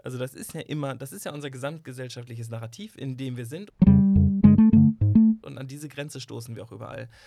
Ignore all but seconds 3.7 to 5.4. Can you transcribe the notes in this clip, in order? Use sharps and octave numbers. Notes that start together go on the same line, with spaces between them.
F#3
F2 C#3 G3
F2 C#3
G2 D3 G#3
A3
G2 D3 A3
G#2
A3